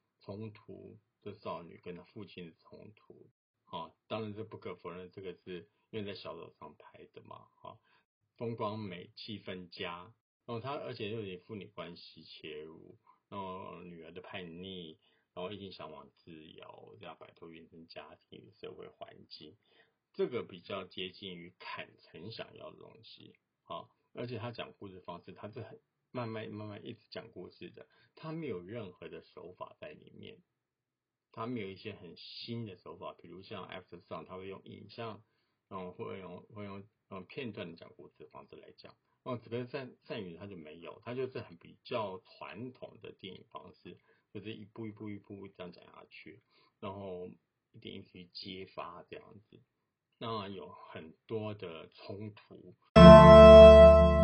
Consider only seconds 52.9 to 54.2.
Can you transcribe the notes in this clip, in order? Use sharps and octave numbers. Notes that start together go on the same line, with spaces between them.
D2 F3 A3 E5 C6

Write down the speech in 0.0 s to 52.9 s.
冲突，这少女跟她父亲的冲突，啊，当然这不可否认，这个是因为在小岛上拍的嘛，哈。风光美，气氛佳，然后他而且又以父女关系切入，哦女儿的叛逆，然后一心向往自由，要摆脱原生家庭社会环境，这个比较接近于坦诚想要的东西，好，而且他讲故事方式，他是很慢慢慢慢一直讲故事的，他没有任何的手法在里面，他没有一些很新的手法，比如像 After Sun，他会用影像，然后会用会用。嗯片段的讲故事的方式来讲，哦，这个善善宇他就没有，他就是很比较传统的电影方式，就是一步一步一步这样讲下去，然后一点一滴揭发这样子，那有很多的冲突。